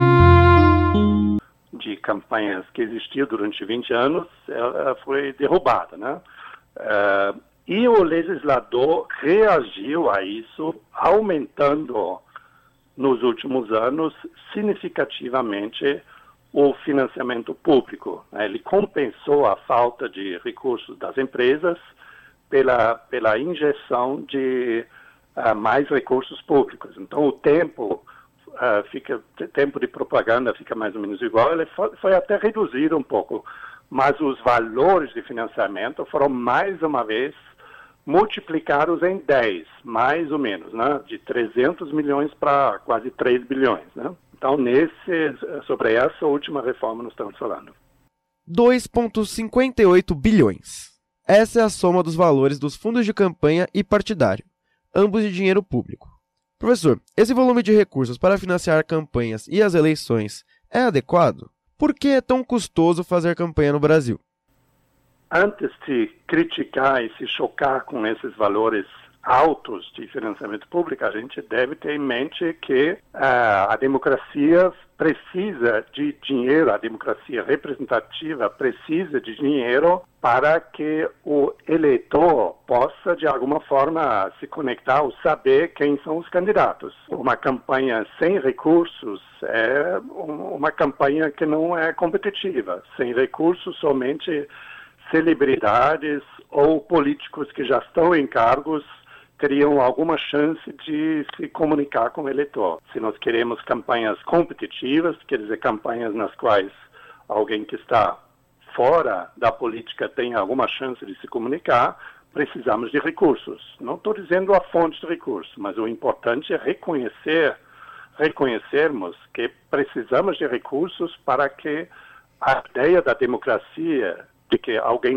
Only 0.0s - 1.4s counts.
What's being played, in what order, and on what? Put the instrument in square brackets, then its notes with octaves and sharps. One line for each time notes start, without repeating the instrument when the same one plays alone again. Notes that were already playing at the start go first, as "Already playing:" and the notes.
Already playing: [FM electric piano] C3 C#4 [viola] F4
[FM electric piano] F2
D#4
G#3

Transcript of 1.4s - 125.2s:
de campanhas que existiu durante 20 anos ela foi derrubada, né? Uh, e o legislador reagiu a isso, aumentando nos últimos anos significativamente o financiamento público. Né? Ele compensou a falta de recursos das empresas pela, pela injeção de uh, mais recursos públicos. Então, o tempo uh, fica tempo de propaganda fica mais ou menos igual. Ele foi, foi até reduzido um pouco, mas os valores de financiamento foram mais uma vez multiplicados em 10, mais ou menos, né? de 300 milhões para quase 3 bilhões. Né? Então, nesse, sobre essa última reforma nós estamos falando. 2,58 bilhões. Essa é a soma dos valores dos fundos de campanha e partidário, ambos de dinheiro público. Professor, esse volume de recursos para financiar campanhas e as eleições é adequado? Por que é tão custoso fazer campanha no Brasil? Antes de criticar e se chocar com esses valores altos de financiamento público, a gente deve ter em mente que uh, a democracia precisa de dinheiro, a democracia representativa precisa de dinheiro para que o eleitor possa, de alguma forma, se conectar ou saber quem são os candidatos. Uma campanha sem recursos é uma campanha que não é competitiva. Sem recursos, somente celebridades ou políticos que já estão em cargos teriam alguma chance de se comunicar com o eleitor. Se nós queremos campanhas competitivas, quer dizer, campanhas nas quais alguém que está fora da política tem alguma chance de se comunicar, precisamos de recursos. Não estou dizendo a fonte de recursos, mas o importante é reconhecer, reconhecermos que precisamos de recursos para que a ideia da democracia, de que alguém